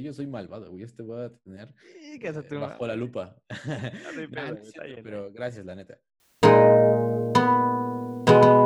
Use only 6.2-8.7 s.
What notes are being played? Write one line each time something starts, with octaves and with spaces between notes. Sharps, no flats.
A#2 G#3 D#4
B3
B2 G#3 B3
B3